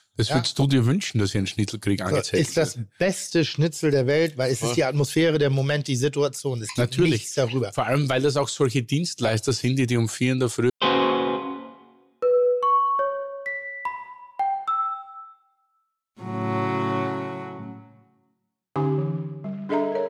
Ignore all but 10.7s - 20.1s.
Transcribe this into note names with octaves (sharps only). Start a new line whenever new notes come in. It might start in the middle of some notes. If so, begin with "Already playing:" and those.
A#3 C#4 F#4 G#4 B4 C5
B4
C#6
C#5
B6
B5
G5
E6
A2 C#3 F#3
D3 C#4 D#4 G4 G#5 D6
E3
G3
D4 G#4 A4 D#5 E5 A#5
A#4 C#5